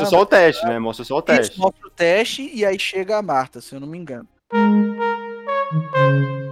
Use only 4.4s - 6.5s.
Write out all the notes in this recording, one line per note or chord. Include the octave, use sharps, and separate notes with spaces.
G#3 A#4
A#4
C#5
D#3
C#3 C5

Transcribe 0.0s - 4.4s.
cama, só o teste, né? Mostra só o isso, teste. mostra o teste e aí chega a Marta, se eu não me engano.